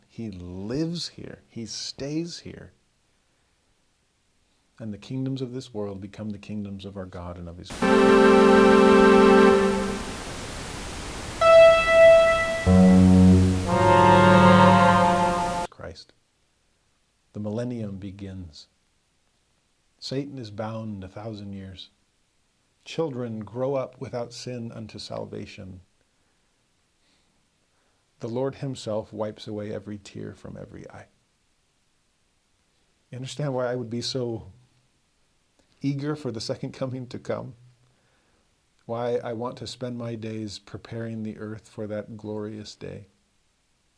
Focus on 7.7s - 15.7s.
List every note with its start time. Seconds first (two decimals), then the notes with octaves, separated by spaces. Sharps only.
7.82 G3 A3 C4
11.41 E5
12.66 F#2
13.67 G#2 D3 F3 F#3 C5 C#5 A#5